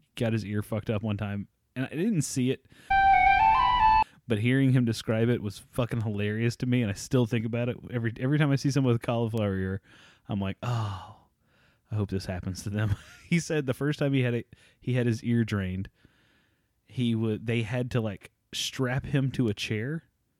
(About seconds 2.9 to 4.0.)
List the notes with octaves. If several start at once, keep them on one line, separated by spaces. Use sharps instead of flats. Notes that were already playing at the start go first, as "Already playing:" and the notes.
Already playing: G5
F#5
G5
A5
C6
B5
A5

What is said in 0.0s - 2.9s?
got his ear fucked up one time, and I didn't see it,